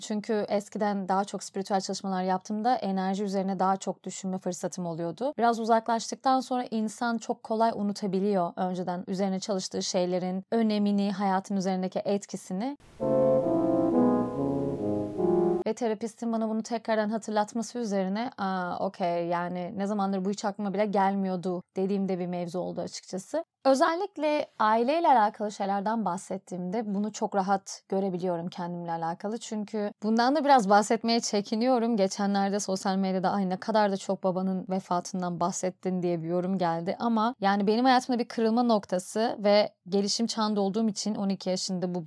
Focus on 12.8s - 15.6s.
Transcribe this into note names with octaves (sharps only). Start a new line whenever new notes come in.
C#3 A3 A#3 E4 F#4 C5
B1 F3 C4 C#4 D#4 E4
B1 A#2 G#3 B3
F2 C#3
G#2 C3 G#3
F3 G3 G#3 F4 F#4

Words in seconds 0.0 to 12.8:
Çünkü eskiden daha çok spiritüel çalışmalar yaptığımda enerji üzerine daha çok düşünme fırsatım oluyordu. Biraz uzaklaştıktan sonra insan çok kolay unutabiliyor önceden üzerine çalıştığı şeylerin önemini, hayatın üzerindeki etkisini